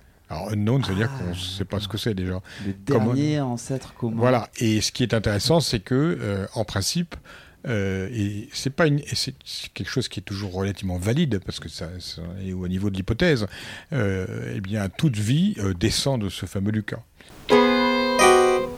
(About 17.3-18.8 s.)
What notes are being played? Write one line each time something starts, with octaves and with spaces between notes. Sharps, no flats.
B3 G#4 B4 C5
F#4 G4 D#5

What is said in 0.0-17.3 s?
Alors, unknown, c'est-à-dire qu'on ne sait pas ce que c'est déjà. Le Common- dernier ancêtre commun. Voilà. Et ce qui est intéressant, c'est que, euh, en principe, euh, et c'est pas une, c'est quelque chose qui est toujours relativement valide parce que ça, ça est au niveau de l'hypothèse. Euh, eh bien, toute vie euh, descend de ce fameux Lucas.